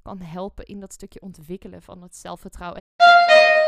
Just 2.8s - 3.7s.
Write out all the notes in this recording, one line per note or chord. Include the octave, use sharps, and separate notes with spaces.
F5
D#5